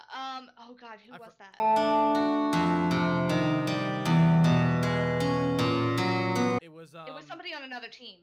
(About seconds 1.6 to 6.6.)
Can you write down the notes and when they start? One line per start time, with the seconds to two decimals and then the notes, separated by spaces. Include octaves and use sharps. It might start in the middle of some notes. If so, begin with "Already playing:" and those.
Already playing: A3
1.76 D4
2.15 F#4
2.53 F2
2.91 C3
3.29 D#3
3.67 G3
4.05 E2
4.44 B2
4.83 G#3
5.20 C#4
5.59 A#2
5.98 F#3
6.35 B3